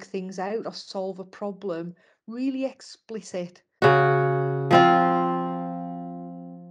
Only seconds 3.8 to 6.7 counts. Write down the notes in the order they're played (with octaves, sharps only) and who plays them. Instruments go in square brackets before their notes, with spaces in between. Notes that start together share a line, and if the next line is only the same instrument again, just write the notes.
[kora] C#3 F#4
F3 C4 F4